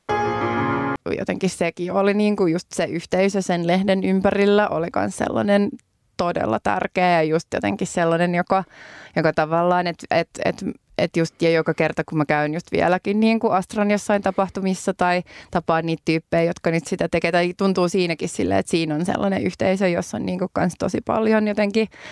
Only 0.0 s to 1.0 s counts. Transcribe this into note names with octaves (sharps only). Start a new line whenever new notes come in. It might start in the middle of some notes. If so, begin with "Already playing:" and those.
A#2 G#4
F3
A#2
C#3
F3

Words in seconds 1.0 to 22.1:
jotenkin sekin oli niin kuin just se yhteisö sen lehden ympärillä oli myös sellainen todella tärkeä ja just jotenkin sellainen, joka, joka tavallaan, että et, et, et just ja joka kerta kun mä käyn just vieläkin niin kuin Astran jossain tapahtumissa tai tapaan niitä tyyppejä, jotka nyt sitä tekee, tai tuntuu siinäkin silleen, että siinä on sellainen yhteisö, jossa on niin kuin kans tosi paljon jotenkin